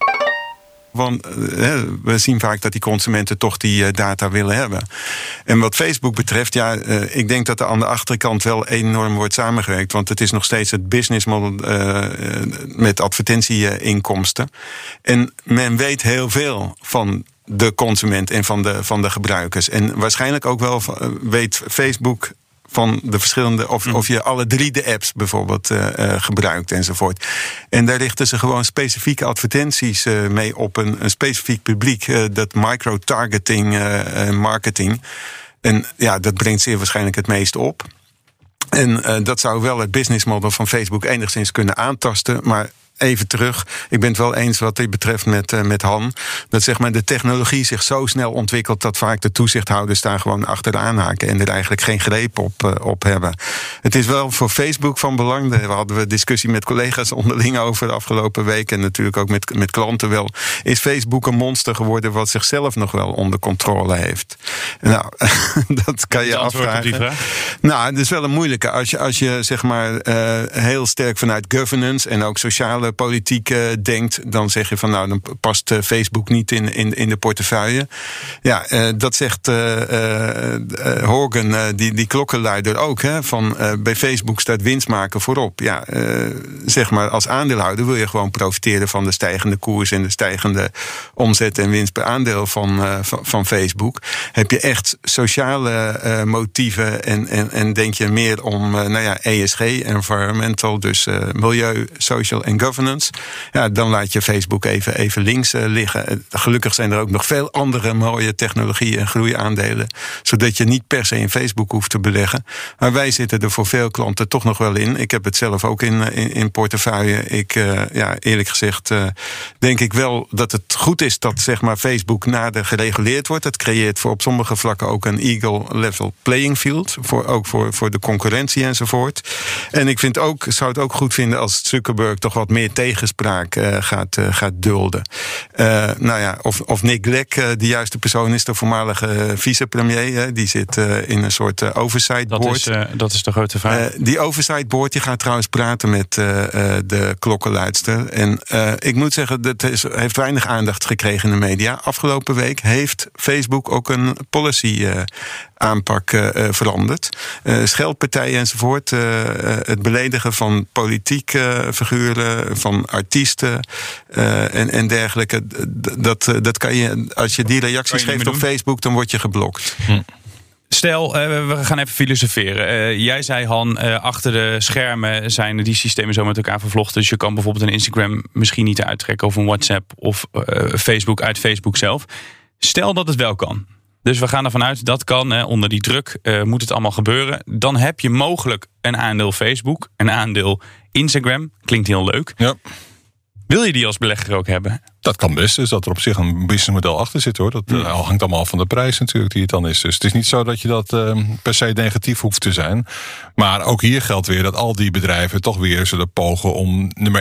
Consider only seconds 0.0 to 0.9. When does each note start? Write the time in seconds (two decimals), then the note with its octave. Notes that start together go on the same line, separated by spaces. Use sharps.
0.01 C#6
0.08 G5
0.14 C#6
0.20 D5
0.27 A#5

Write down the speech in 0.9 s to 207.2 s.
Want uh, we zien vaak dat die consumenten toch die uh, data willen hebben. En wat Facebook betreft, ja, uh, ik denk dat er aan de achterkant wel enorm wordt samengewerkt. Want het is nog steeds het business model met advertentieinkomsten. En men weet heel veel van de consument en van de, van de gebruikers. En waarschijnlijk ook wel weet Facebook van de verschillende, of, of je alle drie de apps bijvoorbeeld uh, uh, gebruikt enzovoort. En daar richten ze gewoon specifieke advertenties uh, mee op een, een specifiek publiek, dat micro-targeting marketing. En ja, dat brengt zeer waarschijnlijk het meest op. En dat zou wel het businessmodel van Facebook enigszins kunnen aantasten, maar even terug. Ik ben het wel eens wat dit betreft met, uh, met Han. Dat zeg maar, de technologie zich zo snel ontwikkelt dat vaak de toezichthouders daar gewoon achteraan haken en er eigenlijk geen greep op, uh, op hebben. Het is wel voor Facebook van belang. Daar hadden we discussie met collega's onderling over de afgelopen week en natuurlijk ook met, met klanten wel. Is Facebook een monster geworden wat zichzelf nog wel onder controle heeft? Nou, dat kan je afvragen. Nou, het is wel een moeilijke. Als je, als je zeg maar uh, heel sterk vanuit governance en ook sociale politiek uh, denkt, dan zeg je van nou, dan past uh, Facebook niet in, in, in de portefeuille. Ja, uh, dat zegt Horgan, die, die klokkenluider ook. Hè, van bij Facebook staat winst maken voorop. Ja, zeg maar als aandeelhouder wil je gewoon profiteren van de stijgende koers en de stijgende omzet en winst per aandeel van, van, van, Facebook. Heb je echt sociale motieven en, en, en denk je meer om nou ja, ESG, environmental, dus milieu, social en governance Ja, dan laat je Facebook even, even links uh, liggen. Gelukkig zijn er ook nog veel andere mooie technologieën en groeiaandelen. Zodat je niet per se in Facebook hoeft te beleggen. Maar wij zitten er voor veel klanten toch nog wel in. Ik heb het zelf ook in, in, in portefeuille. Ik, ja, eerlijk gezegd, denk ik wel dat het goed is dat zeg maar, Facebook nader gereguleerd wordt. Dat creëert voor op sommige vlakken ook een eagle level playing field. Voor, ook voor, voor de concurrentie enzovoort. En ik vind ook, zou het ook goed vinden als Zuckerberg toch wat meer tegenspraak uh, gaat, uh, gaat dulden. Uh, nou ja, of, of Nick Lek de juiste persoon is, de voormalige vicepremier. die zit in een soort oversight board. Dat is, dat is de grote vraag. die oversight board die gaat trouwens praten met de klokkenluidster. En ik moet zeggen, dat is, heeft weinig aandacht gekregen in de media. Afgelopen week heeft Facebook ook een policy aanpak uh, veranderd. Uh, scheldpartijen enzovoort. Uh, het beledigen van politieke figuren, van artiesten en, en dergelijke. Dat, dat kan je, als je die reacties je geeft op Facebook, dan word je geblokt. Hm. Stel, we gaan even filosoferen. jij zei, Han, achter de schermen zijn die systemen zo met elkaar vervlochten. Dus je kan bijvoorbeeld een Instagram misschien niet uittrekken, of een WhatsApp of Facebook uit Facebook zelf. Stel dat het wel kan. Dus we gaan ervan uit dat kan. Hè, onder die druk uh, moet het allemaal gebeuren. Dan heb je mogelijk een aandeel Facebook, een aandeel Instagram. Klinkt heel leuk. Ja. Wil je die als belegger ook hebben? Dat kan best, dus dat er op zich een businessmodel achter zit hoor. Dat uh, hangt allemaal af van de prijs natuurlijk die het dan is. Dus het is niet zo dat je dat uh, per se negatief hoeft te zijn. Maar ook hier geldt weer dat al die bedrijven toch weer zullen pogen om nummer